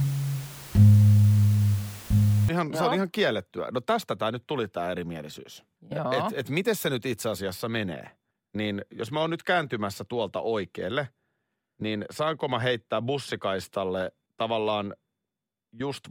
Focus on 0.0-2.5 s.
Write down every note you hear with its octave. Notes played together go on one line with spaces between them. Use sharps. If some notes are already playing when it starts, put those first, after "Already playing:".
Already playing: C#3
G#2
G#2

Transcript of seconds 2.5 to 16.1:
ihan, se on ihan kiellettyä. No tästä tämä nyt tuli tämä erimielisyys. Joo. Et, et miten se nyt itse asiassa menee? Niin jos mä oon nyt kääntymässä tuolta oikealle, niin saanko mä heittää bussikaistalle tavallaan just